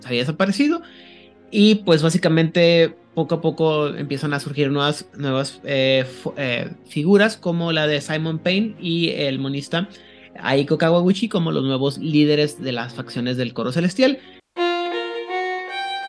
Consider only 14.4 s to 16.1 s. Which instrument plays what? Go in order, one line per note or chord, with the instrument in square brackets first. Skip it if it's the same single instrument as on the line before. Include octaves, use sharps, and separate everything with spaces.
[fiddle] F4
A#4
F#4
G5